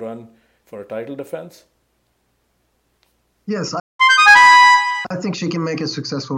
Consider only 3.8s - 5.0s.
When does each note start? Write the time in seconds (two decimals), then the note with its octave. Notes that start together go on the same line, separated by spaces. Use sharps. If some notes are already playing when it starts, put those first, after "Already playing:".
4.00 C6
4.09 G6
4.18 D#6
4.27 G#5
4.35 B5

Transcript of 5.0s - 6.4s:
I think she can make a successful